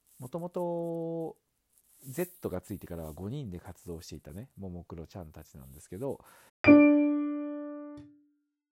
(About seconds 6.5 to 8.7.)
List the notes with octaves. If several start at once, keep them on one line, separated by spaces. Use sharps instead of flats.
D4 D7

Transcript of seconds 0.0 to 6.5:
もともと Z がついてからは5人で活動していたねももクロちゃんたちなんですけど、